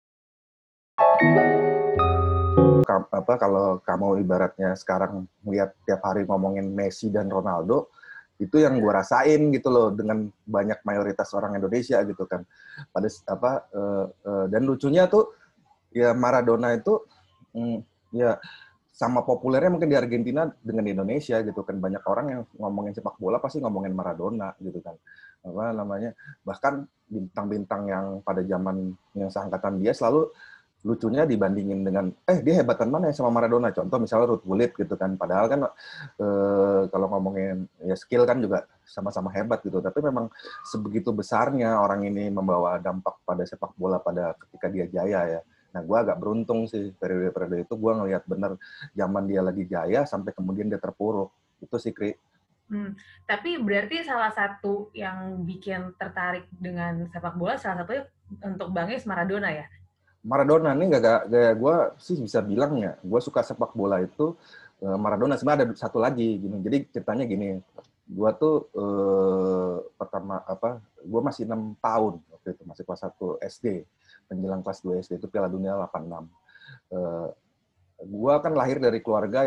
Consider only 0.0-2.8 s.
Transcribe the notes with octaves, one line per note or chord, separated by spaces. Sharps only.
C5 D5 E5 G#5 A5 C#6
D#3 B3 E4 A#6 C#7
G4 G#4 C#5 D#5 F#5
F2 G4 D#6
D3 E3 C#4 F#4 B4 C5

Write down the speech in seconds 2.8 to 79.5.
apa kalau kamu ibaratnya sekarang melihat tiap hari ngomongin Messi dan Ronaldo itu yang gue rasain gitu loh dengan banyak mayoritas orang Indonesia gitu kan. Pada apa eh, eh, dan lucunya tuh ya Maradona itu mm, ya sama populernya mungkin di Argentina dengan di Indonesia gitu kan. Banyak orang yang ngomongin sepak bola pasti ngomongin Maradona gitu kan. Apa namanya bahkan bintang-bintang yang pada zaman yang seangkatan dia selalu lucunya dibandingin dengan eh dia hebatan mana ya sama Maradona? Contoh misalnya Ruth Gullit gitu kan. Padahal kan eh, kalau ngomongin ya skill kan juga sama-sama hebat gitu. Tapi memang sebegitu besarnya orang ini membawa dampak pada sepak bola pada ketika dia jaya ya Nah, gue agak beruntung sih periode-periode itu gue ngelihat bener zaman dia lagi jaya sampai kemudian dia terpuruk. Itu sih, Kri. Hmm, tapi berarti salah satu yang bikin tertarik dengan sepak bola salah satunya untuk Bangis Maradona ya? Maradona ini gak gaya gue sih bisa bilangnya. Gue suka sepak bola itu eh, Maradona sebenarnya ada satu lagi gini. Jadi ceritanya gini, gue tuh eh, pertama apa? Gue masih enam tahun waktu itu masih kelas 1 SD menjelang kelas 2 SD itu Piala Dunia 86. Uh, gua kan lahir dari keluarga